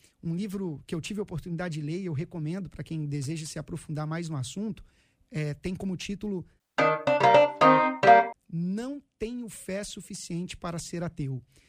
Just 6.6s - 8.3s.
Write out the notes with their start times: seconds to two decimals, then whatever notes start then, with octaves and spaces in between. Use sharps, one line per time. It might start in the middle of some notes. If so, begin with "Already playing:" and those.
6.78 D#3 D4
7.07 D4
7.20 G3 A#3
7.34 D4
7.61 D#3 C4 D#4
8.03 G3 A#3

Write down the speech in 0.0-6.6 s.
um livro que eu tive a oportunidade de ler e eu recomendo para quem deseja se aprofundar mais no assunto, é, tem como título